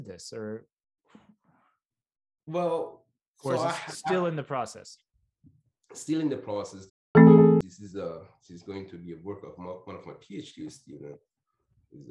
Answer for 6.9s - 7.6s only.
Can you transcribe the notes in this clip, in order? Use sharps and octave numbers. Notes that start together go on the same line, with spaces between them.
E3 A3 C4 A4
G#4
A4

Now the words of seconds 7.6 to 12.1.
This is a this is going to be a work of my, one of my PhD students is,